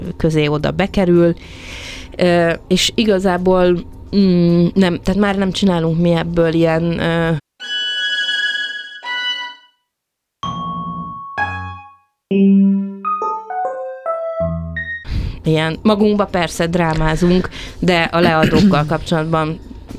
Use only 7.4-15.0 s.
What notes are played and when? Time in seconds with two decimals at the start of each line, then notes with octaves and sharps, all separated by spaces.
7.60 F#6 G#6
9.03 B5 F#6
10.43 E1 A#1 C#6
11.38 F#2 G#5
12.31 G3
13.05 D#6
13.22 A4
13.50 F#5
13.65 C5
14.06 E5
14.40 E2
14.76 A#6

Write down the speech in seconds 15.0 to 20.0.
ilyen, magunkba persze drámázunk, de a leadókkal kapcsolatban